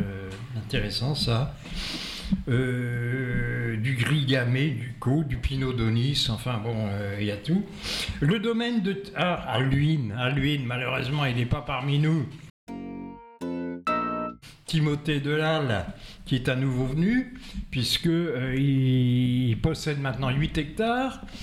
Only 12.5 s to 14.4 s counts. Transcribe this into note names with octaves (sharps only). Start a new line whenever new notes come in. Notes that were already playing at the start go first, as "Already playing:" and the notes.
F#1 A#3
F2 A4 B4
A#1 A3 B3 D#4 E6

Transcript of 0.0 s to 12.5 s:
intéressant ça. du gris gamay, du co, du pinot d'onis, enfin bon, il y a tout. Le domaine de... Ah, Aluine, Aluine, malheureusement, il n'est pas parmi nous.